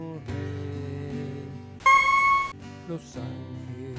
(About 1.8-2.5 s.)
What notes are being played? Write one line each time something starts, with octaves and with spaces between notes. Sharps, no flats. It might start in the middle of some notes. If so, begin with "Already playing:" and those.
C#6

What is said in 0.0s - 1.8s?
Rey,